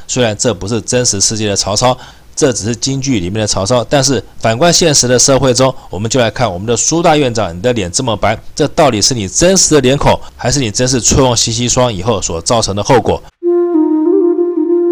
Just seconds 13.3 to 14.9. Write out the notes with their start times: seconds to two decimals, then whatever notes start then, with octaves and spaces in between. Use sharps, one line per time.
13.43 F4
13.74 D#4
14.06 F4
14.13 G4
14.21 F4
14.36 F4
14.57 D#4
14.67 F4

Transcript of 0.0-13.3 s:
虽然这不是真实世界的曹操，这只是京剧里面的曹操。但是反观现实的社会中，我们就来看我们的苏大院长，你的脸这么白，这到底是你真实的脸孔，还是你真是错用西西霜以后所造成的后果？